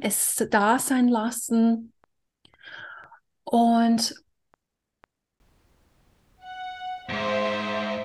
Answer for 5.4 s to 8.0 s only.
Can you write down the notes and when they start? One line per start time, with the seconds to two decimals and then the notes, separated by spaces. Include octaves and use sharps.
6.43 F#5
7.09 D#2 G#2 C5 E5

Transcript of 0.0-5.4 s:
es da sein lassen und